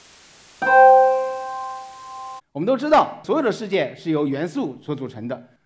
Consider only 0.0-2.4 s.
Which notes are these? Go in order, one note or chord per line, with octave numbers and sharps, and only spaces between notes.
C5 G5